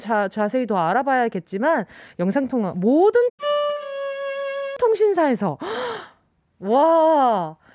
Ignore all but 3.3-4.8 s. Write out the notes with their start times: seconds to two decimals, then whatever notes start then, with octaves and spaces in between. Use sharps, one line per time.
3.41 D5
3.82 C#5